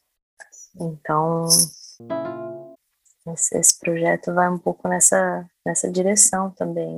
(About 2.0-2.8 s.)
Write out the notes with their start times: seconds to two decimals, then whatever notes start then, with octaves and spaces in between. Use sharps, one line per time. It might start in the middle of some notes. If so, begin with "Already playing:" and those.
Already playing: A#2
2.10 C#3 E4
2.25 F4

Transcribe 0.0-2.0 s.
Então,